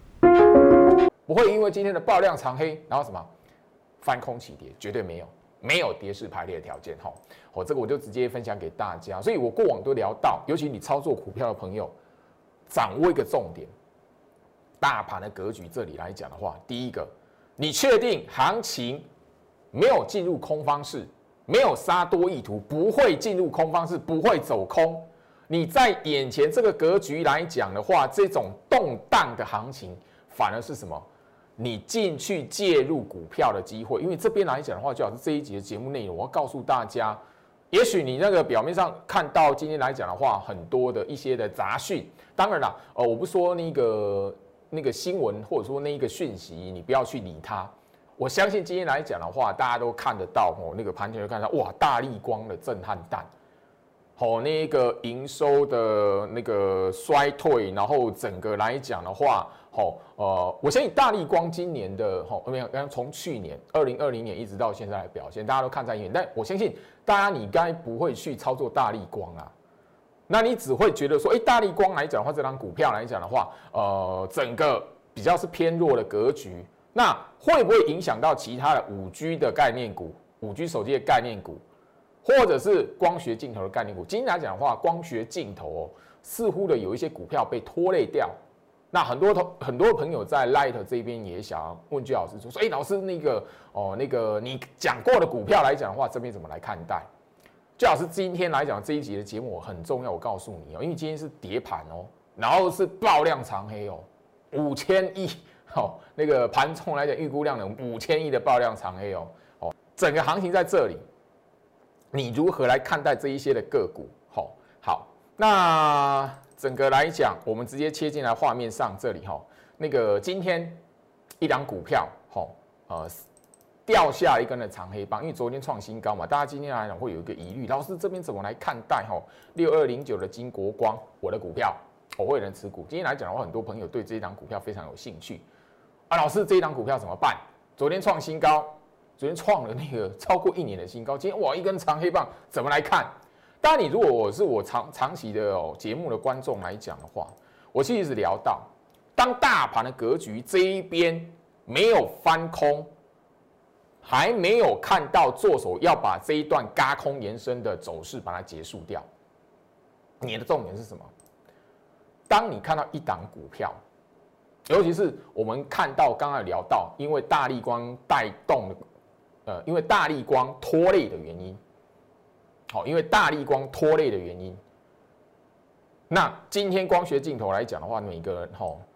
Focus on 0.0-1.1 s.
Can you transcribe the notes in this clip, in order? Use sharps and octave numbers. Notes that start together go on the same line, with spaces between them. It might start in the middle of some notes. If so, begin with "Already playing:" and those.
F4
G#4
C#4
F4
F#4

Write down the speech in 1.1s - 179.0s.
不会因为今天的爆量长黑，然后什么翻空起跌，绝对没有。没有跌势排列的条件哈，我这个我就直接分享给大家。所以我过往都聊到，尤其你操作股票的朋友，掌握一个重点，大盘的格局这里来讲的话，第一个，你确定行情没有进入空方式，没有杀多意图，不会进入空方式，不会走空。你在眼前这个格局来讲的话，这种动荡的行情，反而是什么？你进去介入股票的机会，因为这边来讲的话，就好是这一集的节目内容，我要告诉大家，也许你那个表面上看到今天来讲的话，很多的一些的杂讯，当然了，呃，我不说那个那个新闻或者说那一个讯息，你不要去理它。我相信今天来讲的话，大家都看得到哦，那个盘前就看到哇，大力光的震撼弹。好，那个营收的那个衰退，然后整个来讲的话，好，呃，我相信大力光今年的，好，没有，刚从去年二零二零年一直到现在的表现，大家都看在眼。但我相信大家，你该不会去操作大力光啊？那你只会觉得说，哎，大力光来讲的话，这张股票来讲的话，呃，整个比较是偏弱的格局，那会不会影响到其他的五 G 的概念股、五 G 手机的概念股？或者是光学镜头的概念股，今天来讲的话，光学镜头哦，似乎的有一些股票被拖累掉。那很多同很多朋友在 Light 这边也想要问句老师说，说哎，老师那个哦，那个你讲过的股票来讲的话，这边怎么来看待？最老师今天来讲这一集的节目很重要，我告诉你哦，因为今天是叠盘哦，然后是爆量长黑哦，五千亿哦，那个盘冲来讲预估量有五千亿的爆量长黑哦，哦，整个行情在这里。你如何来看待这一些的个股？好，好，那整个来讲，我们直接切进来画面上这里哈。那个今天一两股票，哈，呃，掉下一根的长黑棒，因为昨天创新高嘛，大家今天来讲会有一个疑虑，老师这边怎么来看待？哈，六二零九的金国光，我的股票，我会人持股。今天来讲的话，很多朋友对这一档股票非常有兴趣啊。老师，这一档股票怎么办？昨天创新高。昨天创了那个超过一年的新高，今天哇一根长黑棒，怎么来看？当然，你如果我是我长长期的哦节目的观众来讲的话，我其实聊到，当大盘的格局这一边没有翻空，还没有看到做手要把这一段嘎空延伸的走势把它结束掉，你的重点是什么？当你看到一档股票，尤其是我们看到刚刚聊到，因为大力光带动。呃，因为大力光拖累的原因，好，因为大力光拖累的原因，那今天光学镜头来讲的话，每个人哈，